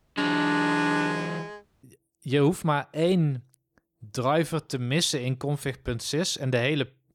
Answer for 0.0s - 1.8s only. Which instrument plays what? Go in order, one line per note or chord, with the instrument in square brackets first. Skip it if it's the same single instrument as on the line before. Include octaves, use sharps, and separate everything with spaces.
[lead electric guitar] E3 F#3 [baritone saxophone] G#3 [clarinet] D4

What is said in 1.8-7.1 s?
je hoeft maar één driver te missen in config.sys en de hele,